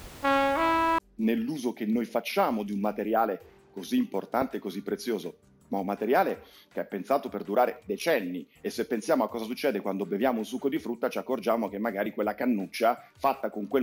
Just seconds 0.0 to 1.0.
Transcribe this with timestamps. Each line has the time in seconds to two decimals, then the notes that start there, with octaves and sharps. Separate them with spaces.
0.24 C#4
0.57 E4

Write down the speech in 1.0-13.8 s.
nell'uso che noi facciamo di un materiale così importante e così prezioso ma un materiale che è pensato per durare decenni e se pensiamo a cosa succede quando beviamo un succo di frutta ci accorgiamo che magari quella cannuccia fatta con quel